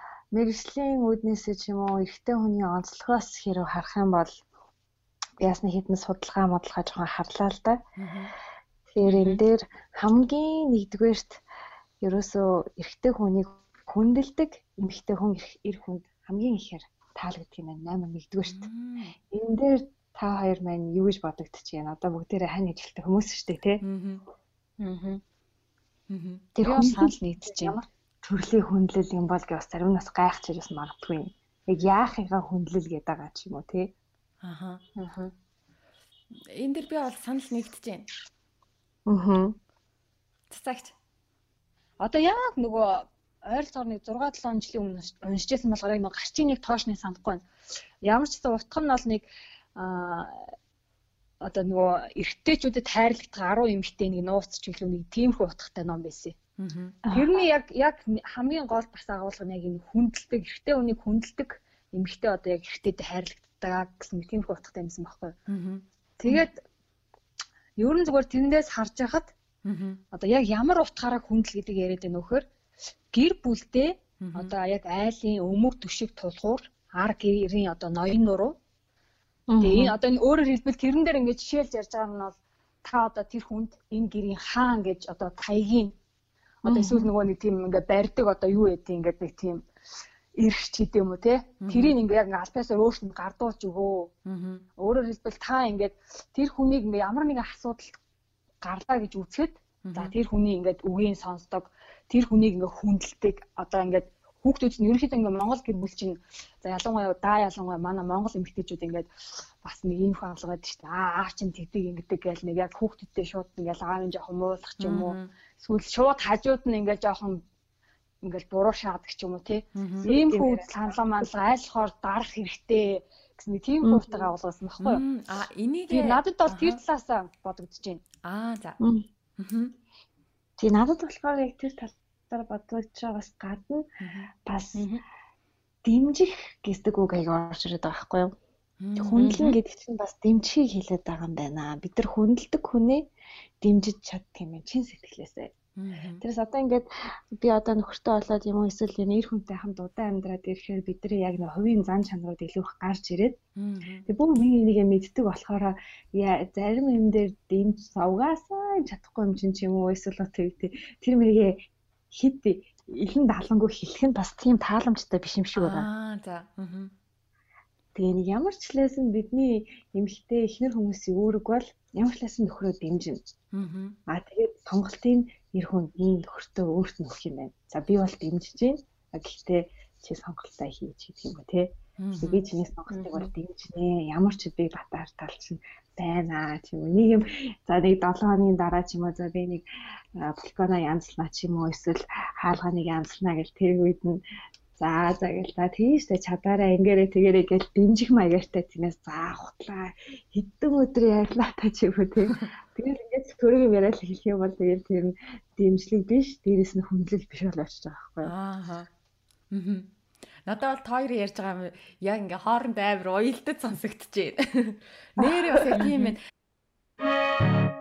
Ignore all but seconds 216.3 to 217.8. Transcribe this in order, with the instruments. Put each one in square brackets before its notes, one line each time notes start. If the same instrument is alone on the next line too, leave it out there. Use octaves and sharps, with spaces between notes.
[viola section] C#4 D#5
[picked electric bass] A2 D3 F#3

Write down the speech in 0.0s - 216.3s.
мэрэгжлийн үүднээсээ ч юм уу эрэгтэй хүний онцлогоос хэрэв харах юм бол ясны хідэн судалгаа модлага жоохон харлаа л да. Тэгэхээр энэ дээр хамгийн нэгдүгээрт ерөөсөө эрэгтэй хүнийг хүндэлдэг эмэгтэй хүн эр хүнд хамгийн ихээр таалагддаг юм байна. 8 нэгдүгээр шүү дээ. Энэ дээр та хоёр маань юу гэж байна? Одоо бүгдээрээ хань ижилтэй хүмүүс шүү дээ, тий? Аа. Аа. Тэр хүн санал нэгдэж ямар төрлийн хүндлэл юм бол гэж бас зарим нь бас гайхаж ирээс магадгүй юм. Яг яахыгаа хүндлэл гэдэг байгаа ч юм уу, тий? Аха. Аха. Энд дэр би бол санал нэгдэж байна. Аа. Цацагч Одоо яг нөгөө ойролцоогоор нэг 6 7 жилийн өмнө уншижсэн болохоор яг нэг гарчийн нэг тоошны санахгүй байна. Ямар ч гэсэн утга нь бол нэг одоо нөгөө эрэгтэйчүүдэд хайрлагдах 10 эмэгтэй нэг нууц ч гэлөө нэг тиймэрхүү утгатай ном байсан. Тэрний яг яг хамгийн гол бас агуулга нь яг энэ хүндэлдэг эрэгтэй хүнийг хүндэлдэг эмэгтэй одоо яг эрэгтэйд хайрлагддаг гэсэн тиймэрхүү утгатай юмсан байхгүй. Тэгээд ер нь зүгээр тэрэндээс харж байхад одоо яг ямар утгаараа хүндэл гэдэг яриад байна вөхөр гэр бүлдээ одоо яг айлын өмөр төшиг тулгуур ар гэрийн одоо ноён нуруу. Тэгээ одоо энэ өөрөөр хэлбэл тэрэн дээр ингээд жишээлж ярьж байгаа нь бол та одоо тэр хүнд энэ гэрийн хаан гэж одоо таягийн одоо эсвэл нөгөө нэг тийм ингээд барьдаг одоо юу гэдэг ингээд нэг тийм ирч гэдэг юм уу те? Тэрийг ингээд яг альбаасаар өөртөнд гардуулж өгөө. Өөрөөр хэлбэл та ингээд тэр хүнийг ямар нэгэн асуудалд гарлаа гэж үзэхэд за тэр хүний ингээд үгийн сонсдог тэр хүнийг ингээд хүндэлдэг одоо ингээд хүүхдүүд нь ерөнхийдөө ингээ Монгол гэр бүл чинь за ялангуяа даа ялангуяа манай Монгол эмэгтэйчүүд ингээд бас нэг ийм хүн авлагаад шүү дээ. Аа аав чинь тэгдэг ингэдэг гэл нэг яг хүүхдүүдтэй шууд ингээл аавын жоохон муулах ч юм уу. Эсвэл шууд хажууд нь ингээл жоохон ингээл буруу шаадаг ч юм уу тий. Ийм хүн саналаа манлаа айлхоор дарах хэрэгтэй гэсэн нэг тийм хууртайгаа агуулгасан баггүй юу? Аа энийг надад бол тэр талаасаа бодогдож байна. Аа за. Аа. Тий надад болохоор яг тэр тал талаар бодлогч байгаас гадна бас дэмжих гэдэг үг аяг орж ирээд байгаа байхгүй юу? Хүндлэн гэдэг чинь бас дэмжихийг хэлээд байгаа юм байна. Бид нар хүндэлдэг хүнээ дэмжиж чаддаг юм чин сэтгэлээсээ. Тэрс одоо ингээд би одоо нөхөртөө болоод юм уу эсвэл нэр хүнтэй хамт удаан амьдраад ирэхээр бидний яг нэг хувийн зан чанарууд илүү их гарч ирээд тэг бүр миний нэгэ мэддэг болохоор зарим юм дээр дэмж савгаасаа чадахгүй юм чинь ч юм уу эсвэл тэр мэрийгээ хэд ихэнх даалангүй хэлэх нь бас тийм тааламжтай биш юм шиг байна. Аа за. Тэгээ нэг ямар ч лээсэн бидний эмэгтэй эхнэр хүмүүсийн үүрэг бол ямар ч лээсэн нөхрөө дэмжинэ. Аа. Аа тэгээд сонголтын нэр хүн энэ нөхөртөө өөрт нь өгөх юм байна. За би бол дэмжиж байна. Гэхдээ чи сонголтоо хийж гэдэг юм ба тий. Би чиний сонголтыг бол дэмжинэ. Ямар ч би батаар талчин байна тийм үү. Нэг юм за нэг 7 хоногийн дараа ч юм уу за би нэг балкона янзлнаа ч юм уу эсвэл хаалганыг янзлнаа гэл тэр үед нь За за гэл та тийштэй чадаараа ингээрээ тэгэрэй гэл дэмжих маягаартай тиймээс за хутлаа хэдэн өдөр ярьлаа та ч юм уу тийм. Тэгэл ингээд төрөг яриад хэлэх юм бол тэгэл нь дэмжлэг биш, дээрэс нь хүндлэл биш бол очиж байгаа байхгүй юу. Аа. Аа. Надад бол та хоёр ярьж байгаа юм яг ингээ хооронд амар уялдад сонсогдож байна. Нэрээ бас яг тийм байна.